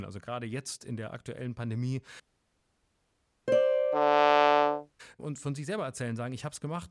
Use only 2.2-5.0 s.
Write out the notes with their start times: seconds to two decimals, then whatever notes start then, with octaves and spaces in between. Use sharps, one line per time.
3.48 C5 D5
3.94 D3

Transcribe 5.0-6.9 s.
und von sich selber erzählen, sagen, ich habe es gemacht.